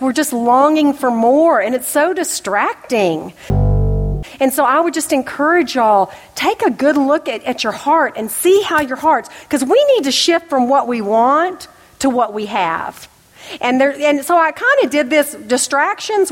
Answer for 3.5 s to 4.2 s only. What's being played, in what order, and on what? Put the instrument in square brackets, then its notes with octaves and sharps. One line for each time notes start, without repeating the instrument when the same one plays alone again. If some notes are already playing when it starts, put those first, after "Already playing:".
Already playing: [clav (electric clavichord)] G1